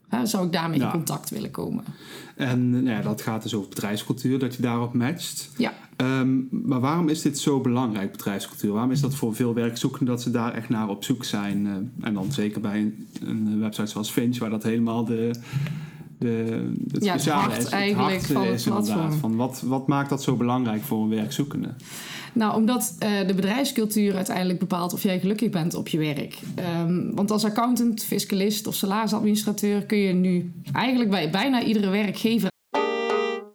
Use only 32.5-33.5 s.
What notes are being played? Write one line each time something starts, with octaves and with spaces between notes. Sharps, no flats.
G#3 A#3 D4 G4
G#3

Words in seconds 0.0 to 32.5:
zou ik daarmee in contact willen komen? En nou ja, dat gaat dus over bedrijfscultuur, dat je daarop matcht. Ja. Um, maar waarom is dit zo belangrijk, bedrijfscultuur? Waarom is dat voor veel werkzoekenden dat ze daar echt naar op zoek zijn? Uh, en dan zeker bij een, een, website zoals Finch, waar dat helemaal de, de, het ja, speciale het hart is. eigenlijk het van het platform. Van wat, wat maakt dat zo belangrijk voor een werkzoekende? Nou, omdat uh, de bedrijfscultuur uiteindelijk bepaalt of jij gelukkig bent op je werk. Um, want als accountant, fiscalist of salarisadministrateur kun je nu eigenlijk bij bijna iedere werkgever